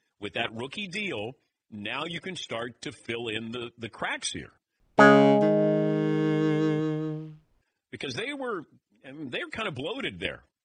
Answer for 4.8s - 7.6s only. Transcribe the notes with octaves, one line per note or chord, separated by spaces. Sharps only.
C#3 G#3
D#3